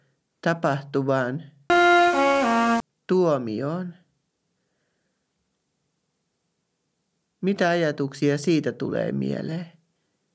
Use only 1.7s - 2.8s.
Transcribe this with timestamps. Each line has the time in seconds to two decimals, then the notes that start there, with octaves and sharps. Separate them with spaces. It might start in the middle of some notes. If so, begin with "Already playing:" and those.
Already playing: F4
2.15 C#4
2.44 A#3